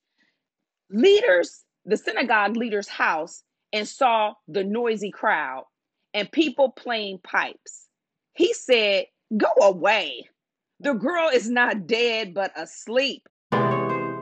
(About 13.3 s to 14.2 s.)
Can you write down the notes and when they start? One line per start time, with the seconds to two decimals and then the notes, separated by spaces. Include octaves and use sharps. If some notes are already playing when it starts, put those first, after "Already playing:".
13.52 C3 E3 G#3 B3 D5
13.71 C#5
13.89 C5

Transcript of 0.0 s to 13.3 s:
leaders, the synagogue leader's house, and saw the noisy crowd and people playing pipes. He said, Go away. The girl is not dead, but asleep.